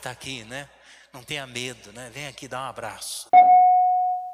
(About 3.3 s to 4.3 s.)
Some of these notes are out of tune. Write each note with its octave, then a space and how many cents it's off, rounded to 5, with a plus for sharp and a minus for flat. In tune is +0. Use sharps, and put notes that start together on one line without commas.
F#5 -20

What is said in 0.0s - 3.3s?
está aqui, né? Não tenha medo, né? Vem aqui dar um abraço,